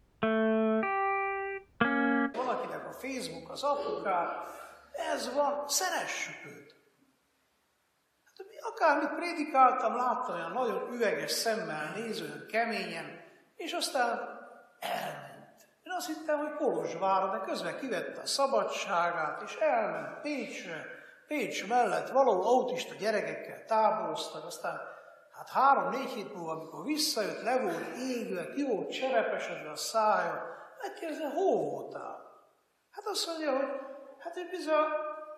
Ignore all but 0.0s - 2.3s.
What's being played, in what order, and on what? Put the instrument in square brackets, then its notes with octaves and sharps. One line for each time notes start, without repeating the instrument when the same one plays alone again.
[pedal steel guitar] A3
G4
A#3 C#4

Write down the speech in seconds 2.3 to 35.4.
van akinek a Facebook az apukát, ez van, szeressük őt. Hát akármit prédikáltam, láttam olyan nagyon üveges szemmel néző, keményen, és aztán elment. Én azt hittem, hogy Kolozsvárra, de közben kivette a szabadságát, és elment Pécsre, Pécs mellett valahol autista gyerekekkel táboroztak, aztán hát három-négy hét múlva, amikor visszajött, le volt égve, ki volt cserepesedve a szája, megkérdezem, hol voltál? Hát azt mondja, hogy hát ő bizony